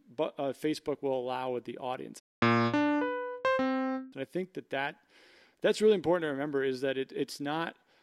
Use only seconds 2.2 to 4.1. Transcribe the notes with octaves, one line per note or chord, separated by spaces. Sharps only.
A#2
D4
B4
C5
C4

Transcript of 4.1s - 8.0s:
And I think that, that that's really important to remember is that it, it's not